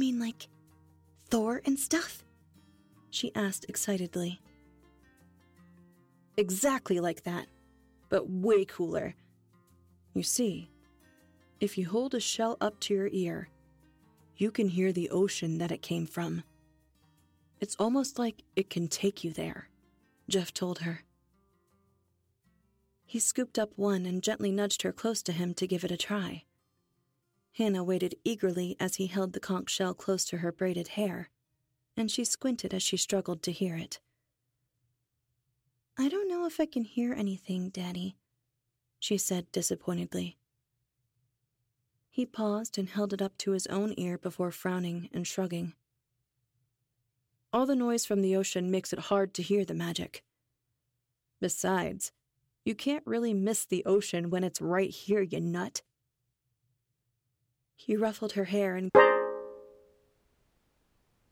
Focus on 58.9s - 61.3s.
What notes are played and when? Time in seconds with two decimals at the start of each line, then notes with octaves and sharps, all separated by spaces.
58.95 G#4 C5 D5 A#5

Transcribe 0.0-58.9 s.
mean like Thor and stuff? She asked excitedly. Exactly like that, but way cooler. You see, if you hold a shell up to your ear, you can hear the ocean that it came from. It's almost like it can take you there, Jeff told her. He scooped up one and gently nudged her close to him to give it a try. Hannah waited eagerly as he held the conch shell close to her braided hair, and she squinted as she struggled to hear it. I don't know if I can hear anything, Daddy, she said disappointedly. He paused and held it up to his own ear before frowning and shrugging. All the noise from the ocean makes it hard to hear the magic. Besides, you can't really miss the ocean when it's right here, you nut. He ruffled her hair and